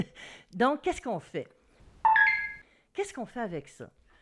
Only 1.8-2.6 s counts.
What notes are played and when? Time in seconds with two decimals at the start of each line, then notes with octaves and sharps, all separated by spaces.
2.05 A5
2.16 G#6
2.27 C7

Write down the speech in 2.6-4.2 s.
Qu'est-ce qu'on fait avec ça?